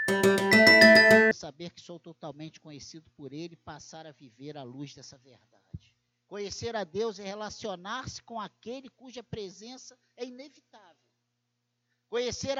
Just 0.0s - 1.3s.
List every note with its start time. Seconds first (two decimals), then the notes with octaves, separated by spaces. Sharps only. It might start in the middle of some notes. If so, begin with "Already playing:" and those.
Already playing: A6
0.08 G3
0.23 G3
0.38 G3
0.52 A3 B6
0.67 E4 B6
0.81 A3 A6
0.95 A4 A6
1.11 A3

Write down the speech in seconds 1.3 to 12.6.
saber que sou totalmente conhecido por Ele e passar a viver à luz dessa verdade. Conhecer a Deus é relacionar-se com aquele cuja presença é inevitável. Conhecer